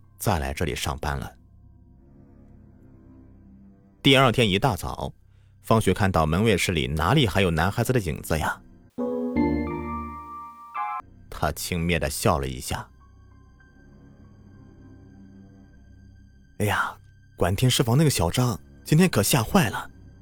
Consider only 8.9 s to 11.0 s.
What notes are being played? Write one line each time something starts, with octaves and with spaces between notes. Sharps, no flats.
B3 G#4 B4 C#5
D#2 A#3 D4 F4 A5 C7
A#5 D6
F#5 G#5 C6 D6 E6